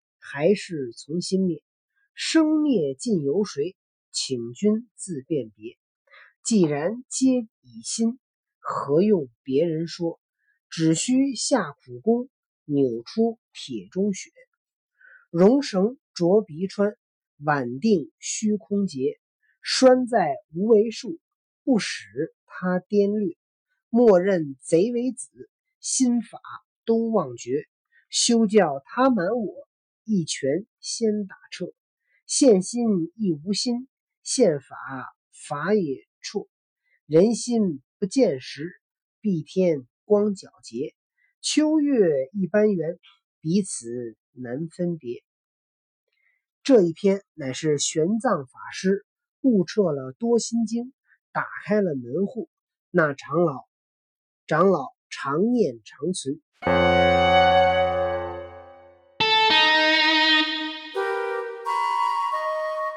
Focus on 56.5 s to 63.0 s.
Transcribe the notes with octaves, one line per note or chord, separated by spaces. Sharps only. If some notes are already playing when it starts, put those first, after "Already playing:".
F2 C5 C#5 F#5
A4
D#4
G4 A#4 B4
A#5 B5 C#6
D#5 C#6